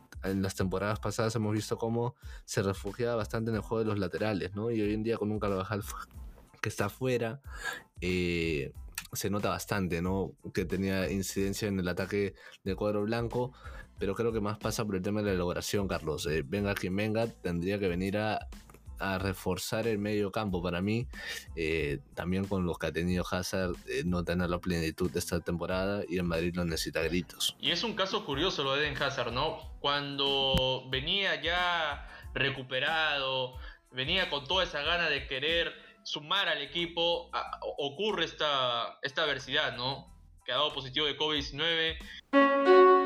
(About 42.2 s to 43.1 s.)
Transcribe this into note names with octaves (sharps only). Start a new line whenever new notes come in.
C#4
F#4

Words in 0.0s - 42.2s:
en las temporadas pasadas hemos visto cómo se refugiaba bastante en el juego de los laterales, ¿no? Y hoy en día con un Carvajal que está afuera, eh, se nota bastante, ¿no? Que tenía incidencia en el ataque del cuadro blanco, pero creo que más pasa por el tema de la elaboración, Carlos. Eh, venga quien venga, tendría que venir a, reforzar el medio campo para mí, eh, también con los que ha tenido Hazard, eh, no tener la plenitud de esta temporada y en Madrid lo necesita gritos. Y es un caso curioso lo de Eden Hazard, ¿no? Cuando venía ya recuperado, venía con toda esa gana de querer sumar al equipo, ocurre esta, esta adversidad, ¿no? Que ha dado positivo de COVID-19